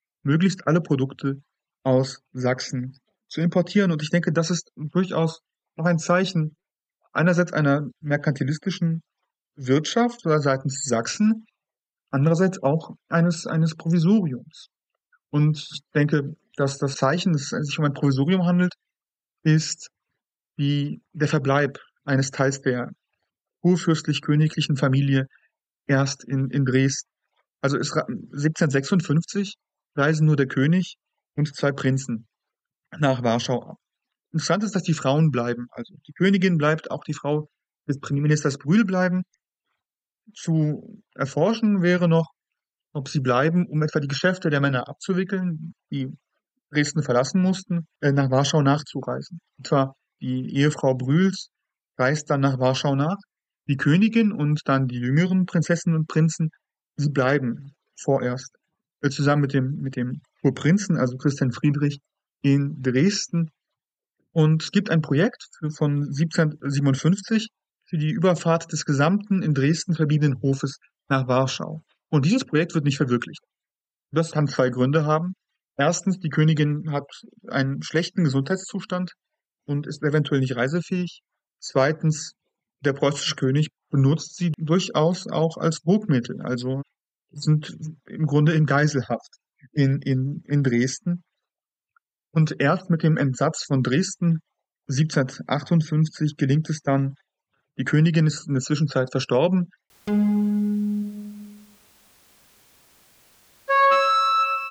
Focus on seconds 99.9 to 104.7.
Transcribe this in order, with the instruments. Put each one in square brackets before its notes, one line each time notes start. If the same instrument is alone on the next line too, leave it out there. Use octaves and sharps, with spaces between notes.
[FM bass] G#3
[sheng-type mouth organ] C#5
E6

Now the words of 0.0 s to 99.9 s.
möglichst alle Produkte aus Sachsen zu importieren. Und ich denke, das ist durchaus noch ein Zeichen einerseits einer merkantilistischen Wirtschaft seitens Sachsen, andererseits auch eines, eines Provisoriums. Und ich denke, dass das Zeichen, dass es sich um ein Provisorium handelt, ist die, der Verbleib eines Teils der kurfürstlich-königlichen Familie erst in, in Dresden. Also ist 1756 reisen nur der König und zwei Prinzen nach Warschau ab. Interessant ist, dass die Frauen bleiben. Also die Königin bleibt, auch die Frau des Premierministers Brühl bleiben. Zu erforschen wäre noch, ob sie bleiben, um etwa die Geschäfte der Männer abzuwickeln, die Dresden verlassen mussten, äh, nach Warschau nachzureisen. Und zwar die Ehefrau Brühls reist dann nach Warschau nach. Die Königin und dann die jüngeren Prinzessinnen und Prinzen, sie bleiben vorerst äh, zusammen mit dem, mit dem Kurprinzen, also Christian Friedrich, in Dresden. Und es gibt ein Projekt von 1757 für die Überfahrt des gesamten in Dresden verbliebenen Hofes nach Warschau. Und dieses Projekt wird nicht verwirklicht. Das kann zwei Gründe haben. Erstens, die Königin hat einen schlechten Gesundheitszustand und ist eventuell nicht reisefähig. Zweitens, der preußische König benutzt sie durchaus auch als Druckmittel, also sind im Grunde in Geiselhaft in, in, in Dresden. Und erst mit dem Entsatz von Dresden 1758 gelingt es dann, die Königin ist in der Zwischenzeit verstorben,